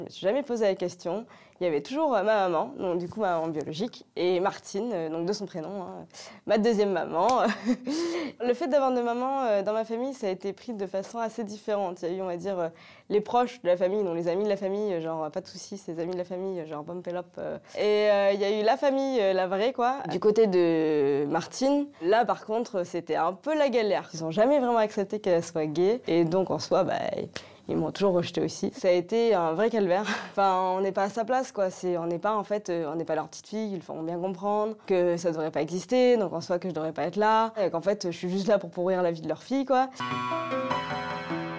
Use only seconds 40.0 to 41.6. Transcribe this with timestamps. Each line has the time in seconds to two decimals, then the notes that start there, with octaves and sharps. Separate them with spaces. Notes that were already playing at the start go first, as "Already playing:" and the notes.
Already playing: B2 B5
40.11 B2
40.31 E4
40.51 C4
40.70 E2 B5
40.90 E2
41.10 E2
41.30 E3